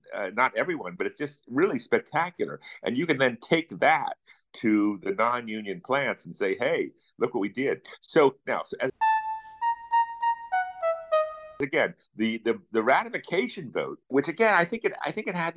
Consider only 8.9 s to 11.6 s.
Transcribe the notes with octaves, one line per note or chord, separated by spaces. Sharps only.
A5
A#5
A#5
A#5
F#5
E5
D#5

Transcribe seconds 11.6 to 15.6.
again, the, the the ratification vote, which again, I think it I think it had